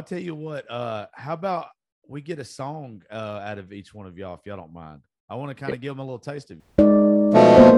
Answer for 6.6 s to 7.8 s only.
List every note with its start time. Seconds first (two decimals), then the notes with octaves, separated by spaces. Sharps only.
6.78 G#3 D#4 D5
7.34 B2 F3 A3
7.57 A#3 B3 C5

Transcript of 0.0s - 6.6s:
I'll tell you what, uh, how about we get a song uh out of each one of y'all if y'all don't mind. I want to kind of give them a little taste of